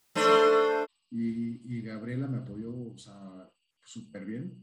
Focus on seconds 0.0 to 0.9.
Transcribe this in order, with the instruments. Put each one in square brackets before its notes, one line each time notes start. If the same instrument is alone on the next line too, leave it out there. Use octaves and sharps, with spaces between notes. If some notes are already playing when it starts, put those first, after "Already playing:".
[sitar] A3 D4 C5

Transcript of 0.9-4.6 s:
y, y Gabriela me apoyó, o sea, súper bien.